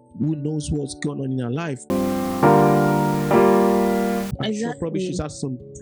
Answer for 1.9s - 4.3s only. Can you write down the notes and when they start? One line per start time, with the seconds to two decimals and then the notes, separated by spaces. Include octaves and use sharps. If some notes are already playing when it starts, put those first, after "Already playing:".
Already playing: G2 F3 C4 G4
2.43 D3 G3 A#3 F4 A#4
3.31 G3 A#3 F4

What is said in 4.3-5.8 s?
I'm exactly. sure probably she's had some